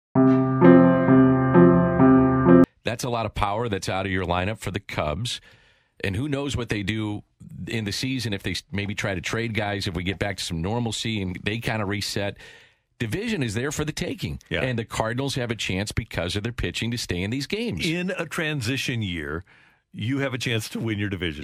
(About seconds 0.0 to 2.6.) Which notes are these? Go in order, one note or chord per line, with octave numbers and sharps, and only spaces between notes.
C3
F3 C4
C3
F3 C4
C3
F3 C4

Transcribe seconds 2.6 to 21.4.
That's a lot of power that's out of your lineup for the Cubs. And who knows what they do in the season if they maybe try to trade guys if we get back to some normalcy and they kind of reset. Division is there for the taking. Yeah. And the Cardinals have a chance because of their pitching to stay in these games. In a transition year, you have a chance to win your division.